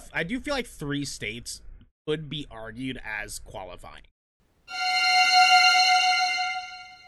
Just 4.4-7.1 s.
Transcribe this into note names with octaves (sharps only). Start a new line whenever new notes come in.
F#5 F6 C7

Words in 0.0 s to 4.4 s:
do, I do feel like three states could be argued as qualifying.